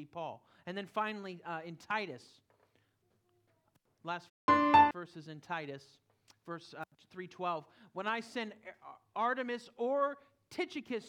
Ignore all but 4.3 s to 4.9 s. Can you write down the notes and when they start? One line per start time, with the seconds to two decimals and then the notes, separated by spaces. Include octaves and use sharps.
4.48 D4 C6
4.74 A5